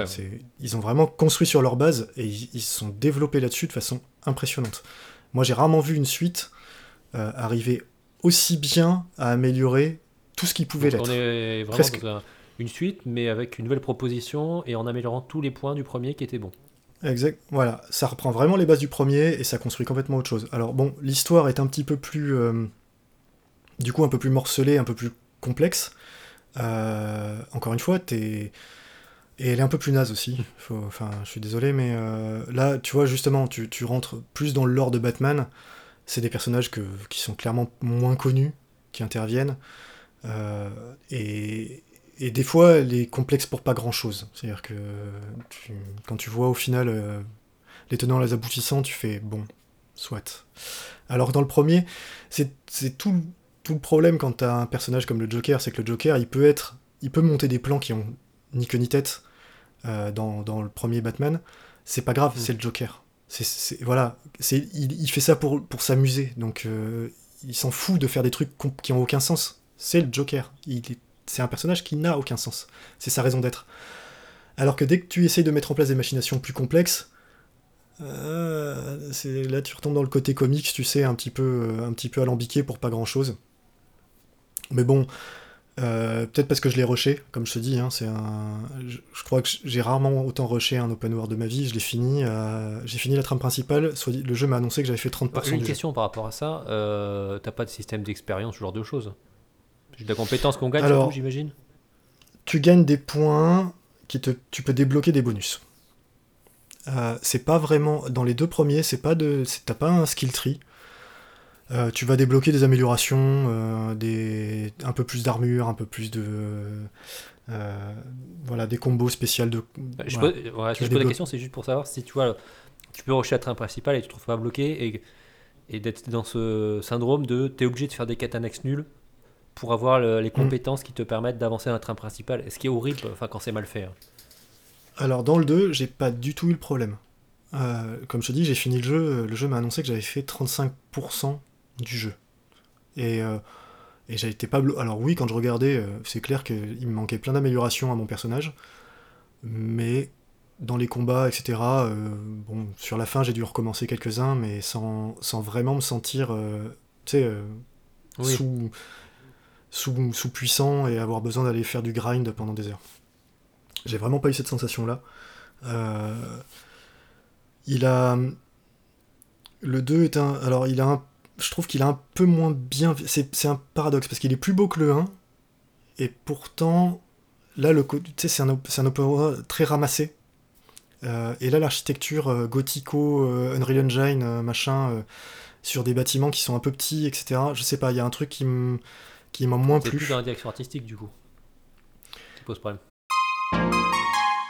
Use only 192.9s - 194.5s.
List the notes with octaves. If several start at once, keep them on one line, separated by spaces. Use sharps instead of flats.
C6 D#6
A#1 G#2 F3 A#3
C6 D#6
A#5 C#6
G#5 C6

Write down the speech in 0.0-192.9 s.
Ouais. C'est- Ils ont vraiment construit sur leur base et ils ils se sont développés là-dessus de façon impressionnante. Moi, j'ai rarement vu une suite euh, arriver aussi bien à améliorer tout ce qui pouvait l'être. on est vraiment Presque. dans un- une suite, mais avec une nouvelle proposition et en améliorant tous les points du premier qui étaient bons. Exact. Voilà, ça reprend vraiment les bases du premier et ça construit complètement autre chose. Alors bon, l'histoire est un petit peu plus, euh, du coup, un peu plus morcelée, un peu plus complexe. Euh, encore une fois, t'es et elle est un peu plus naze aussi. Enfin, je suis désolé, mais euh, là, tu vois, justement, tu, tu rentres plus dans le lore de Batman. C'est des personnages que, qui sont clairement moins connus, qui interviennent. Et, et des fois, elle est complexe pour pas grand chose. C'est-à-dire que tu- quand tu vois au final euh, les tenants et les aboutissants, tu fais bon, soit. Alors que dans le premier, c'est tout, tout le problème quand t'as un personnage comme le Joker, c'est que le Joker, il peut être, il peut monter des plans qui ont ni queue ni tête euh, dans, dans le premier Batman. C'est pas grave, Mm. c'est le Joker. C'est c'est- voilà, c'est il, il fait ça pour, pour s'amuser, donc euh, il s'en fout de faire des trucs qui ont aucun sens. C'est le Joker. Il est- c'est un personnage qui n'a aucun sens. C'est sa raison d'être. Alors que dès que tu essayes de mettre en place des machinations plus complexes, euh, là tu retombes dans le côté comics, tu sais, un petit peu, un petit peu alambiqué pour pas grand chose. Mais bon, euh, peut-être parce que je l'ai rushé, comme je te dis, hein, c'est un, je, je crois que j'ai rarement autant rushé un open world de ma vie. Je l'ai fini, euh, j'ai fini la trame principale. Soit dit- le jeu m'a annoncé que j'avais fait 30% Bah, J'ai une du jeu. question par rapport à ça. Euh, T'as pas de système d'expérience, ce genre de choses de la compétence qu'on gagne, Alors- j'imagine tu gagnes des points qui te, tu peux débloquer des bonus. Euh, c'est pas vraiment dans les deux premiers, c'est pas de, t'as pas un skill tree. Euh, tu vas débloquer des améliorations, euh, des, un peu plus d'armure, un peu plus de, voilà, des combos spéciaux de. Je voilà. pose, ouais, si Tu je pose la question, c'est juste pour savoir si tu vois, tu peux rusher la train principale et tu te trouves pas bloqué et, et d'être dans ce syndrome de t'es obligé de faire des quêtes annexes nulles pour avoir le- Mm. les compétences qui te permettent d'avancer dans la train principale. Ce qui est horrible, quand c'est mal fait. hein. Alors dans le 2, j'ai pas du tout eu le problème. Euh, comme je te dis, j'ai fini le jeu, le jeu m'a annoncé que j'avais fait 35% du jeu. Et, euh, et j'ai été pas Alors oui, quand je regardais, euh, c'est clair qu'il me manquait plein d'améliorations à mon personnage, mais dans les combats, etc., euh, bon, sur la fin, j'ai dû recommencer quelques-uns, mais sans, sans vraiment me sentir, euh, tu sais, euh, Oui. sous, sous, sous puissant et avoir besoin d'aller faire du grind pendant des heures. J'ai vraiment pas eu cette sensation-là. Euh, il a. Le 2 est un. Alors, il a un. Je trouve qu'il a un peu moins bien. C'est un paradoxe, parce qu'il est plus beau que le 1, Et pourtant, là, le c'est un, un world très ramassé. Euh, et là, l'architecture euh, gothico, euh, Unreal Engine, euh, machin, sur des bâtiments qui sont un peu petits, etc. Je sais pas, il y a un truc qui m- qui m'a moins C'est plu. plus dans la direction artistique du coup. Ça pose problème.